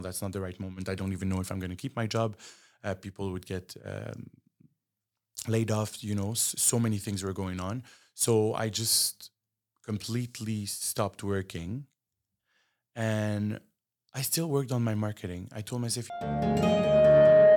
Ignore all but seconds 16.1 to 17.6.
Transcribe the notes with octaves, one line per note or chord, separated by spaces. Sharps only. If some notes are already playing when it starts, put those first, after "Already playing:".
Already playing: F5
D2
G#3
F5
G#3 D#5
D2
D3
G#3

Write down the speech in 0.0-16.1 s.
that's not the right moment. I don't even know if I'm going to keep my job." Uh, people would get um, laid off. You know, so many things were going on. So I just completely stopped working, and I still worked on my marketing. I told myself,